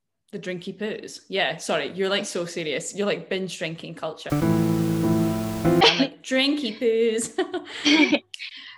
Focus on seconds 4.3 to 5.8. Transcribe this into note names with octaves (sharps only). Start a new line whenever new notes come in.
D3
A2 E3 F3 A3 E4
A2 F3 A3 E4
E3 F3 C4 F4